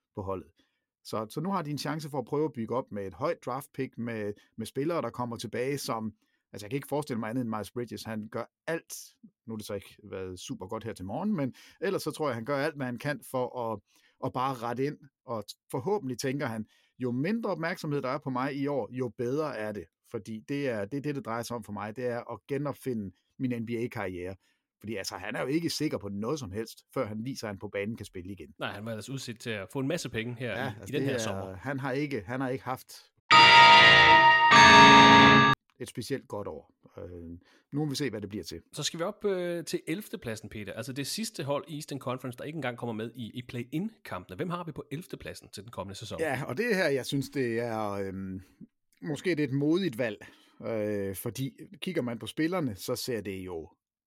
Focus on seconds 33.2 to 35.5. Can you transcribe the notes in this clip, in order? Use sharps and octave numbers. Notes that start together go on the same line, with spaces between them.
E4 A#4 A#5 D#6
C#3 A3 D6 G#6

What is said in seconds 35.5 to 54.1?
et specielt godt år. Øh, nu må vi se, hvad det bliver til. Så skal vi op øh, til 11. pladsen, Peter. Altså det sidste hold i Eastern Conference, der ikke engang kommer med i, i play-in-kampene. Hvem har vi på 11. pladsen til den kommende sæson? Ja, og det her, jeg synes, det er øh, måske det er et modigt valg, øh, fordi kigger man på spillerne, så ser det jo,